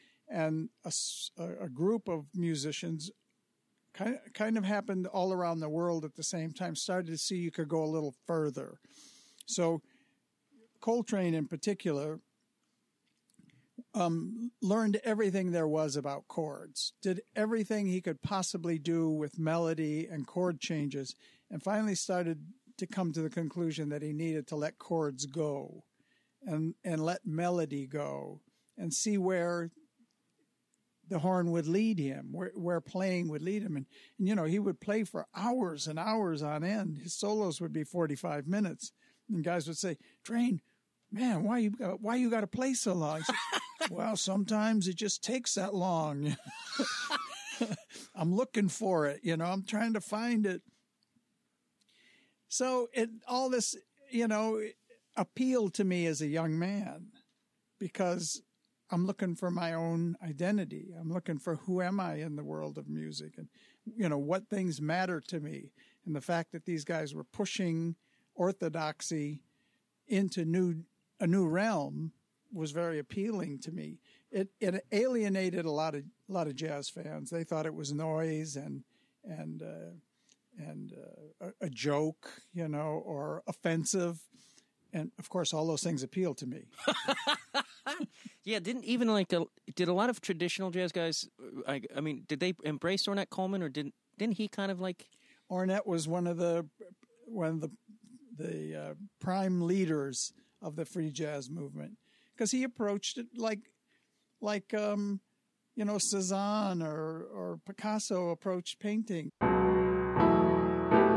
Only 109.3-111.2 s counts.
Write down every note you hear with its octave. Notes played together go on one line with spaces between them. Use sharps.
C#2 B2 F#3
E2 B2 F#3 A3 E4
B2 A3 E4 G4 B4